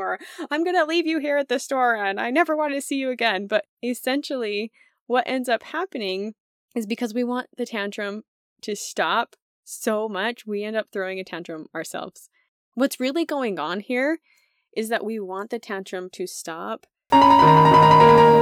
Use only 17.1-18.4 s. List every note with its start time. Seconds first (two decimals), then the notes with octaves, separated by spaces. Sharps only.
17.12 C#4 A#5
17.22 B5
17.30 A#5
17.39 D#3 B5
17.47 A#5
17.57 B5
17.65 A#5
17.71 D#3 B5
17.82 A#5
17.91 B5
18.00 A#3 A#5
18.09 B5
18.18 A#5